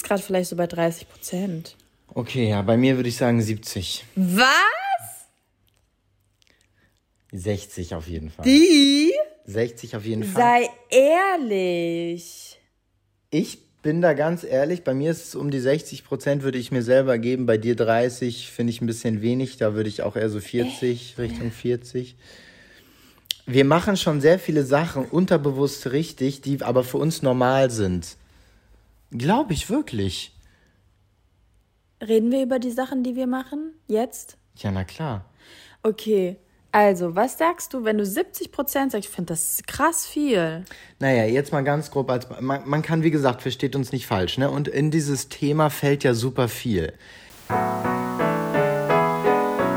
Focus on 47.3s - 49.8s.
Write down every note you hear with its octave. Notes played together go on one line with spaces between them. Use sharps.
A2 F#3 B3 F#4 A4
B2 F#3 B3 F#4
E3 A3 D4
D3 G#3 D4
E3 B3 E4 G#4
G#3 B3 D4
B2 F#3 C#4 E4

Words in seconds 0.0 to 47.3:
gerade vielleicht so bei 30 Prozent. okay, ja, bei mir würde ich sagen 70. Was? 60 auf jeden Fall. Die? 60 auf jeden Fall. Sei ehrlich. Ich bin da ganz ehrlich, bei mir ist es um die 60 Prozent, würde ich mir selber geben. Bei dir 30 finde ich ein bisschen wenig, da würde ich auch eher so 40, Echt? Richtung 40. Wir machen schon sehr viele Sachen unterbewusst richtig, die aber für uns normal sind. Glaube ich wirklich. Reden wir über die Sachen, die wir machen? Jetzt? Ja, na klar. Okay. Also, was sagst du, wenn du 70 Prozent sagst? Ich finde das krass viel. Naja, jetzt mal ganz grob als, man, man kann, wie gesagt, versteht uns nicht falsch, ne? Und in dieses Thema fällt ja super viel.